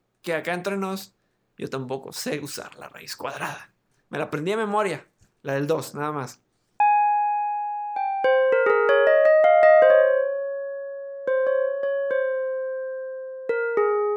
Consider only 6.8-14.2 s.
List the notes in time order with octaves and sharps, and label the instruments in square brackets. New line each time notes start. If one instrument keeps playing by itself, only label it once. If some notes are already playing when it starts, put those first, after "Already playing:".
Already playing: [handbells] G#5
G5
C5
A#4
G#4
A#4
C#5
D#5
D#5
F5
D#5
C5
C#5
C5
C#5
C#5
C5
A#4
G#4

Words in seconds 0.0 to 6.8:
que acá entre nos, yo tampoco sé usar la raíz cuadrada. Me la aprendí de memoria, la del 2, nada más.